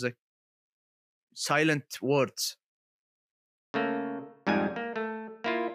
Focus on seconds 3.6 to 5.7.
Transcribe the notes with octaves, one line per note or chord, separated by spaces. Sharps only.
C#3 A3 A#3
F2 G#2 G3 G#3 G#5
A#3
A3
A#3 E4 F4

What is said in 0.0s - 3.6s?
a silent words